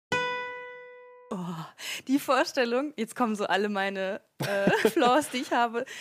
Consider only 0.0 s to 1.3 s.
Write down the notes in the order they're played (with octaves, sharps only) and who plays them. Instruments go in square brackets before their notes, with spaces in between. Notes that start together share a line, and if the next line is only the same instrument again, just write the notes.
[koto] B4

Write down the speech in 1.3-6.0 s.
Oh, die Vorstellung, jetzt kommen so alle meine äh, Flaws, die ich habe,